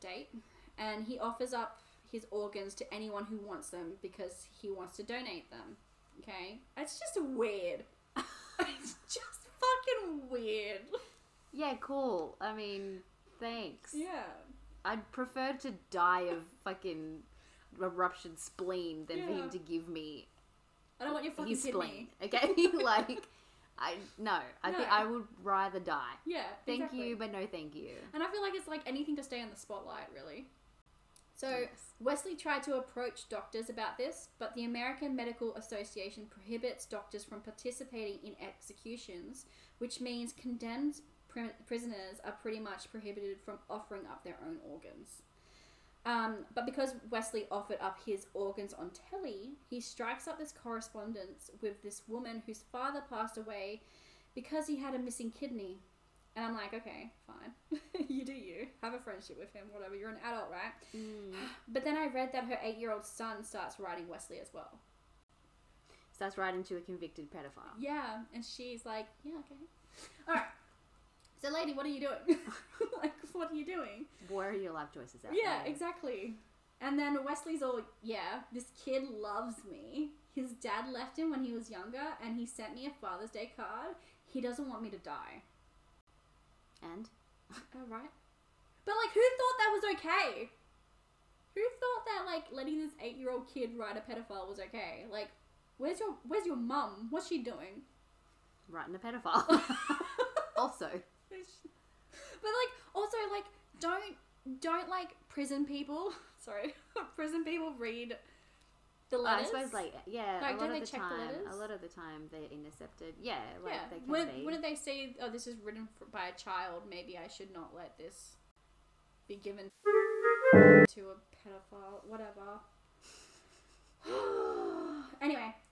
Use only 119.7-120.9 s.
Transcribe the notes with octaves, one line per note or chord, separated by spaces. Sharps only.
G#4
G4 A4
G#4 A#4
C5
G2 D#3 G#3 A4 B4